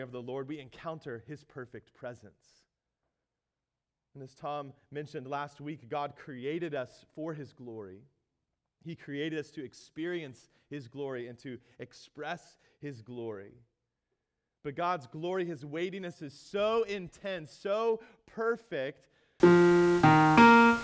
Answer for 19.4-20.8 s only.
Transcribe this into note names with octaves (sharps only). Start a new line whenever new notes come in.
F3
D#3
A#3